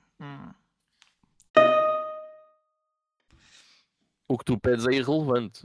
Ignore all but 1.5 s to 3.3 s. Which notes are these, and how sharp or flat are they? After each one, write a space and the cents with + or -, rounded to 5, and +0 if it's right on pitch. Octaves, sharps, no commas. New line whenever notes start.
D#5 +0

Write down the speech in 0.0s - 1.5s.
Hum,